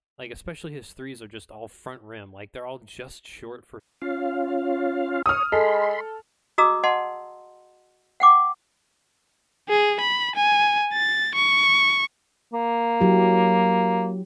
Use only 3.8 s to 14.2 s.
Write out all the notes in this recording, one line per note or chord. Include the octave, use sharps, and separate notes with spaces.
C#4 F4 F5
C#5 D#6 F6
G#3 A4 B5 C6
F#4 G#4 D#5 A#5 D#6 E6
D#5 F#5 A5 C6
F#5 G5 D6
G#4
B5
G#5
A6
C#6
A#3
F#3 E4 G4